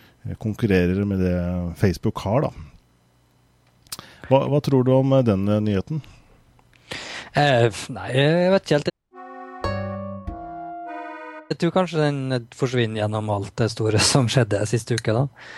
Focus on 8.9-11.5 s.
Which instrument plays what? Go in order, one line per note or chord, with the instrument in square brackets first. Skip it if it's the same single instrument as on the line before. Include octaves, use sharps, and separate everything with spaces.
[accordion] C4 F#4
[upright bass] G2 [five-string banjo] C#5 [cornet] D5
[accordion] E3 [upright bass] E4 [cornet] F5
[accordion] D#4 B4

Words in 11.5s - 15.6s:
Jeg tror kanskje den forsvinner gjennom alt det store som skjedde siste uke. da.